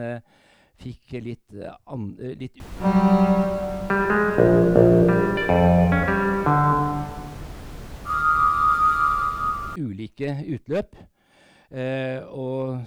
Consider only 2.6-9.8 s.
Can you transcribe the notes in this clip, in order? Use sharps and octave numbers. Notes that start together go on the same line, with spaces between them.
F#3 G3
G3
G#3
A#1
A#1
G3
D5
F2
C#4
G3
D3
D6 D#6 F6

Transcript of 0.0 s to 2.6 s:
eh, fikk litt, an, litt,